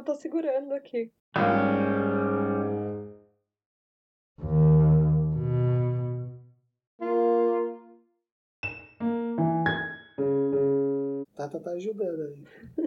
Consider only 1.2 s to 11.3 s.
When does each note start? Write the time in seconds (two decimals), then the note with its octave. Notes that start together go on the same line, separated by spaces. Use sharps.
1.36 A#1 G#2 G3 A#3 C#4 F4
4.42 D#2
5.35 B2
7.02 A#3 F4
8.63 E7
9.00 A#3
9.38 E3
9.66 G#6
10.18 C#3
10.52 C#3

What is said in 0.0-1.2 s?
eu tô segurando aqui.